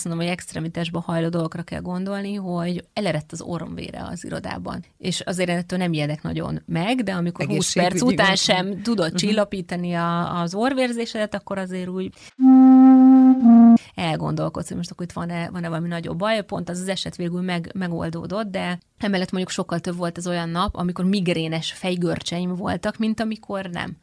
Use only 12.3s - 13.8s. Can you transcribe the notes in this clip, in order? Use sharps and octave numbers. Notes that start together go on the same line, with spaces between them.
C4
A#3